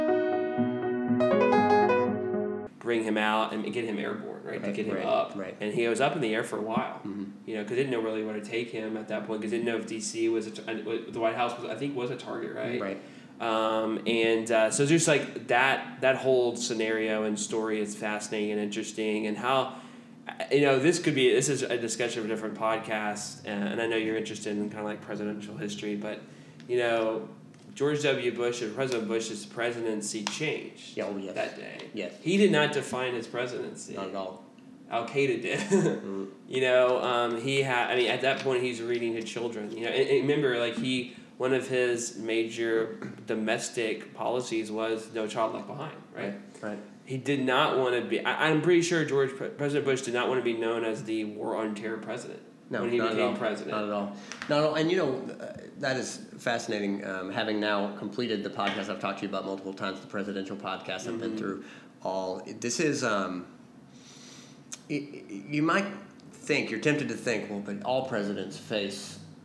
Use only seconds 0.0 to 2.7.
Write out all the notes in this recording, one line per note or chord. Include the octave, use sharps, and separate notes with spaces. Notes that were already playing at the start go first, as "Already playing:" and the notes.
Already playing: B3 D#4
F#4
F#4
B2
F#4
B2
D#5
G#3 C#5
B4
G#4
G#2
G#4
F#4
B4
G#3
G#3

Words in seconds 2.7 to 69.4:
bring him out and get him airborne, right, to get him right, up, right. and he was up in the air for a while. Mhm. You know, because didn't know really where to take him at that point. Because didn't know if DC was a, uh, the White House was I think was a target, right? Right. Um, and uh, so just like that that whole scenario and story is fascinating and interesting, and how you know this could be this is a discussion of a different podcast, and I know you're interested in kind of like presidential history, but you know George W. Bush or President Bush's presidency changed oh, yes. that day. Yes. He did not define his presidency. Not at all. Al Qaeda did. Mm. you know, um, he had. I mean, at that point, he's reading to children. You know, and, and remember, like he, one of his major domestic policies was no child left behind. Right. Right. He did not want to be. I, I'm pretty sure George President Bush did not want to be known as the war on terror president No, when he not at all. president. Not at all. Not at all. And you know, uh, that is fascinating. Um, having now completed the podcast I've talked to you about multiple times, the presidential podcast, I've Mm-hmm. been through all. This is, um, y- you might think, you're tempted to think, well, but all presidents face,